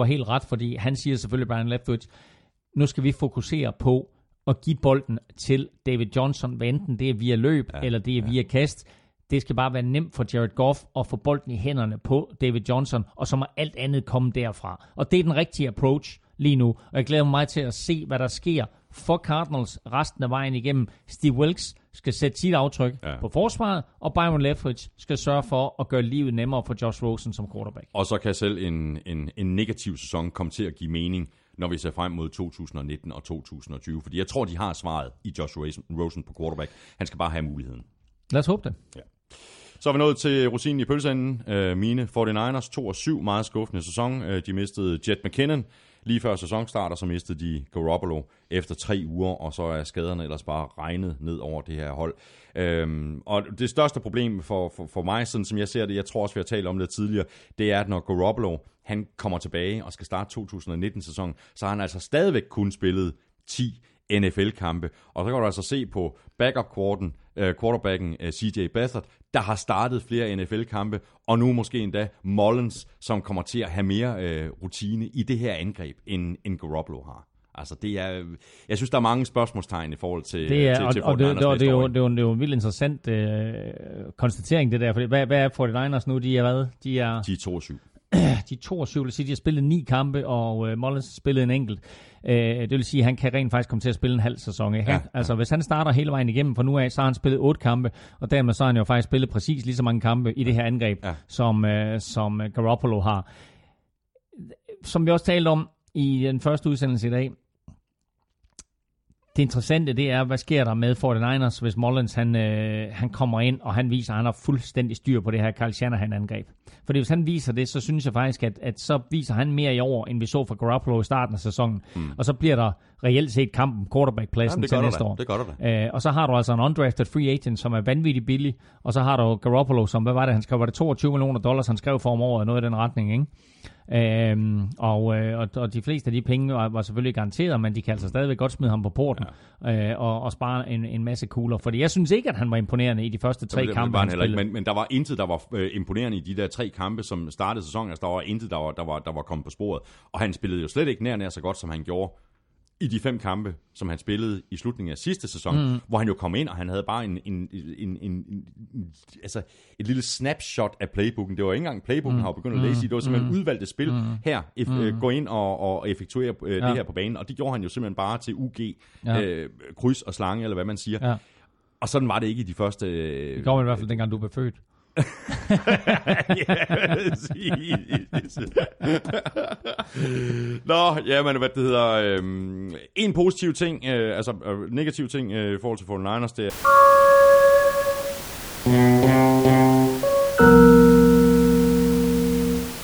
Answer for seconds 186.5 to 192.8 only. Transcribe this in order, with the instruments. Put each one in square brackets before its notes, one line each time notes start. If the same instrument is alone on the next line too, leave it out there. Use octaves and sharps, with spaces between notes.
[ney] C#5 [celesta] C#6 D6 F6
[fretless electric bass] B2
C3
C3
[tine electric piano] C#5
C2 F3 B3 A#4 E6 F#6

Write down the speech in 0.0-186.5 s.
har helt ret, fordi han siger selvfølgelig, Byron Leftwich, nu skal vi fokusere på at give bolden til David Johnson, hvad enten det er via løb, ja, eller det er via kast. Det skal bare være nemt for Jared Goff at få bolden i hænderne på David Johnson, og så må alt andet komme derfra. Og det er den rigtige approach lige nu, og jeg glæder mig til at se, hvad der sker for Cardinals resten af vejen igennem. Steve Wilkes skal sætte sit aftryk ja. på forsvaret, og Byron Leftwich skal sørge for at gøre livet nemmere for Josh Rosen som quarterback. Og så kan selv en, en, en negativ sæson komme til at give mening når vi ser frem mod 2019 og 2020. Fordi jeg tror, de har svaret i Josh Rosen på quarterback. Han skal bare have muligheden. Lad os håbe det. Ja. Så er vi nået til rosinen i pølseenden. Uh, mine 49ers 2 og 7, meget skuffende sæson. Uh, de mistede Jet McKinnon lige før sæsonstarter, så mistede de Garoppolo efter tre uger, og så er skaderne ellers bare regnet ned over det her hold. Øhm, og det største problem for, for, for mig, sådan som jeg ser det, jeg tror også, vi har talt om det tidligere, det er, at når Garoppolo han kommer tilbage og skal starte 2019-sæsonen, så har han altså stadigvæk kun spillet 10 NFL-kampe. Og så kan du altså se på backup-korten, uh, quarterbacken øh, CJ Beathard, der har startet flere NFL-kampe, og nu måske endda Mullins, som kommer til at have mere uh, rutine i det her angreb, end, end Garoppolo har. Altså det er, jeg synes, der er mange spørgsmålstegn i forhold til det er, til, til og, og det, det, det, er jo, det, er jo, det er jo en vildt interessant øh, konstatering, det der. For hvad, hvad er 49ers nu? De er hvad? De er, de er 2 7 de 22, vil sige, de har spillet ni kampe, og uh, Mullins har spillet en enkelt. Uh, det vil sige, at han kan rent faktisk komme til at spille en halv sæson. Ikke? Ja, altså, hvis han starter hele vejen igennem fra nu af, så har han spillet otte kampe, og dermed så har han jo faktisk spillet præcis lige så mange kampe i det her angreb, ja. som, uh, som Garoppolo har. Som vi også talte om i den første udsendelse i dag, det interessante det er, hvad sker der med 49ers, hvis Mullins han, øh, han kommer ind, og han viser, at han har fuldstændig styr på det her Carl Shanahan-angreb. Fordi hvis han viser det, så synes jeg faktisk, at, at så viser han mere i år, end vi så for Garoppolo i starten af sæsonen. Mm. Og så bliver der reelt set kampen quarterback-pladsen til næste år. Det gør der. Øh, og så har du altså en undrafted free agent, som er vanvittigt billig, og så har du Garoppolo, som, hvad var det, han skrev, var det 22 millioner dollars, han skrev for om året, noget i den retning, ikke? Øhm, og, øh, og, og de fleste af de penge var, var selvfølgelig garanteret, men de kan altså stadigvæk godt smide ham på porten ja. øh, og, og spare en, en masse kugler. Fordi jeg synes ikke, at han var imponerende i de første tre det, kampe, han, han ikke, men, men der var intet, der var øh, imponerende i de der tre kampe, som startede sæsonen. Altså, der var intet, der var, der, var, der var kommet på sporet. Og han spillede jo slet ikke nær nær så godt, som han gjorde i de fem kampe, som han spillede i slutningen af sidste sæson, mm. hvor han jo kom ind, og han havde bare en, en, en, en, en, altså et lille snapshot af playbooken. Det var ikke engang playbooken, mm. han var begyndt at læse i. Det var simpelthen mm. udvalgte spil. Mm. Her, if, mm. gå ind og, og effektuere uh, ja. det her på banen. Og det gjorde han jo simpelthen bare til UG, ja. uh, kryds og slange, eller hvad man siger. Ja. Og sådan var det ikke i de første... Uh, det går i hvert fald, dengang du blev født. Nå, ja, men hvad det hedder... Øhm, en positiv ting, øh, altså øh, negativ ting øh, i forhold til 49ers, det